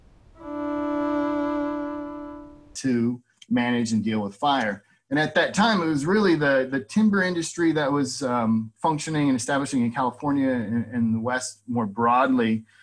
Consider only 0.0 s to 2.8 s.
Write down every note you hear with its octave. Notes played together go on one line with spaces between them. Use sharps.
D4 E4